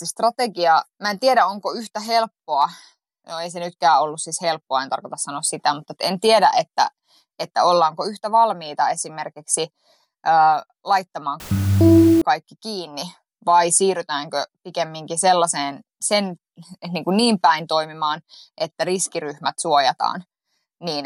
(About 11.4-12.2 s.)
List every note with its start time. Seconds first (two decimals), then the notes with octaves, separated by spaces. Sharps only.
11.51 G2
11.81 E4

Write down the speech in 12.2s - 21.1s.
kaikki kiinni vai siirrytäänkö pikemminkin sellaiseen sen niin, kuin niin päin toimimaan, että riskiryhmät suojataan niin,